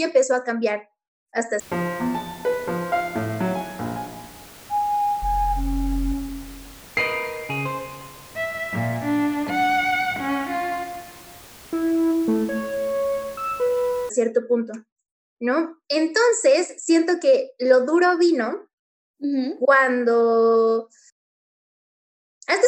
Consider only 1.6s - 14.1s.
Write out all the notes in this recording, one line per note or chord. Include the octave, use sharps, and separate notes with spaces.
F3
E2
A5
B4
F3
F5
A2
F#3
G#5
A#1
G#5
G#5
F1 G#5
C#4
A#4 B4 D#5 C7
C#3 G#4
C5
E5
A#2
D4
F#5
C#4
F4
E4
A3
C#5
E6
B4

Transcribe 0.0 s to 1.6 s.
empezó a cambiar hasta